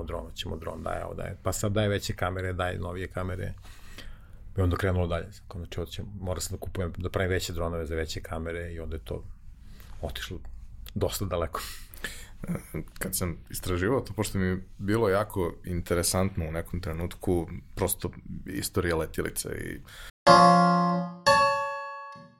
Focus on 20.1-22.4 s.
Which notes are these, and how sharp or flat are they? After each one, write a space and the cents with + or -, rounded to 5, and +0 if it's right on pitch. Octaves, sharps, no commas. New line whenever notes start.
F3 +5 C#4 +15
C#5 +15 A5 +0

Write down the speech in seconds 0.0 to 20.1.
dron, hoćemo dron, daj, evo, daj, pa sad daj veće kamere, daj novije kamere. I onda krenulo dalje, znači hoćemo, mora sam da kupujem, da pravim veće dronove za veće kamere i onda je to otišlo dosta daleko kad sam istraživao to, pošto mi je bilo jako interesantno u nekom trenutku, prosto istorija letilica i